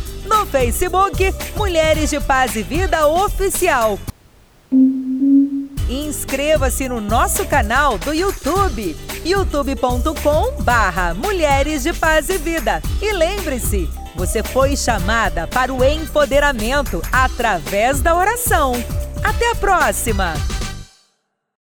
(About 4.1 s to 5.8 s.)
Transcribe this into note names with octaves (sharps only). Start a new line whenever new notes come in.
C4
C#4